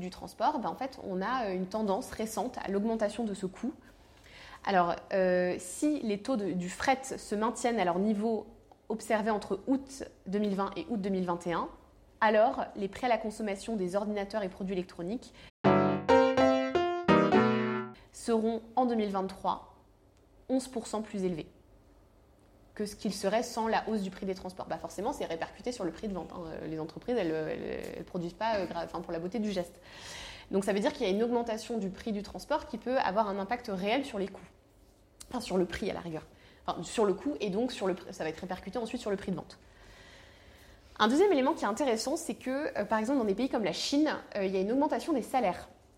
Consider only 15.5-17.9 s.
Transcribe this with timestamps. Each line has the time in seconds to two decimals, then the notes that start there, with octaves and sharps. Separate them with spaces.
15.64 G2 D3 F#3 E4
16.09 C4 A#4 C5
16.37 C4 E5
16.75 F4
17.08 E3 G3 A#3 D#4
17.32 B2 A3 F#4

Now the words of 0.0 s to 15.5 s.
du transport, ben, en fait, on a euh, une tendance récente à l'augmentation de ce coût. Alors, euh, si les taux du fret se maintiennent à leur niveau observé entre août 2020 et août 2021, alors les prix à la consommation des ordinateurs et produits électroniques